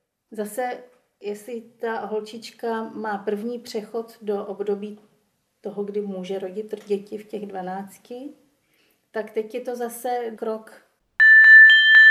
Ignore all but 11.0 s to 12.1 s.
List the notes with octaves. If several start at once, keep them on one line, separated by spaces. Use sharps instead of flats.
A6
A6
G7
A6